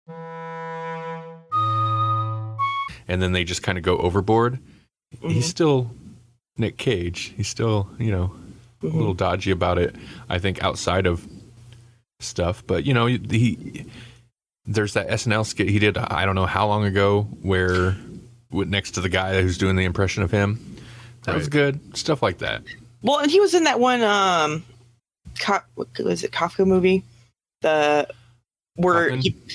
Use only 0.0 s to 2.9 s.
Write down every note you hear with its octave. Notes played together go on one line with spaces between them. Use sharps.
E3
A2 D#6
C#6